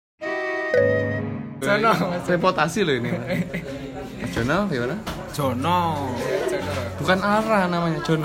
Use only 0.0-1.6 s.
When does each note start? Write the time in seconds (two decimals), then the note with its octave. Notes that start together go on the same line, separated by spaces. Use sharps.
0.21 E4 F#4 G4 D#5
0.74 D#2 G#2 C#3 B4 C#5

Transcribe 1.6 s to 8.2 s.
Jono, Reputasi loh ini. Mas Jono gimana? Jono. Bukan Ara namanya Jono.